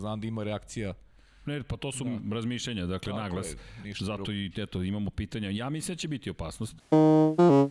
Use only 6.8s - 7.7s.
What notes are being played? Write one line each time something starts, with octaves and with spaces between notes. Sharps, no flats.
D#3
F3
C#3